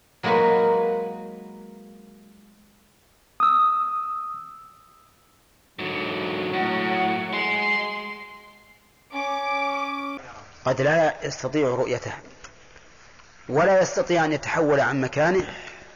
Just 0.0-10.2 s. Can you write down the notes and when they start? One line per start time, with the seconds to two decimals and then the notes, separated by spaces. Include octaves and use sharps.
0.23 F#3 G#3 A#3 D#4 F#4 B4
3.40 D#6 E6
5.79 G#2 D3 F#3
6.54 A2 F#5
7.33 G#3 C6
9.14 C#4 D6